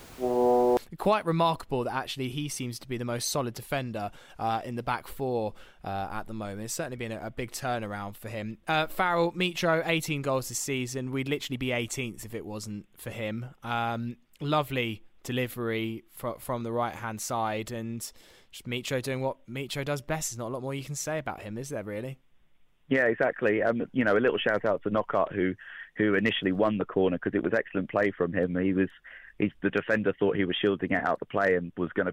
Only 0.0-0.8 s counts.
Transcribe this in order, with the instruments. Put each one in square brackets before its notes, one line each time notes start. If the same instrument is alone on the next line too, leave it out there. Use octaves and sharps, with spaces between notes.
[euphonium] B2